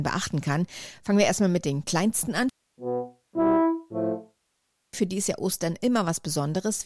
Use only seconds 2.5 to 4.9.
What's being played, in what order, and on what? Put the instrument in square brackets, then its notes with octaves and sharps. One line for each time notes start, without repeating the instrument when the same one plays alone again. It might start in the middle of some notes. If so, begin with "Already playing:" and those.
[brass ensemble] B2 B3
B2 G3 B3 E4
A2 F3 A3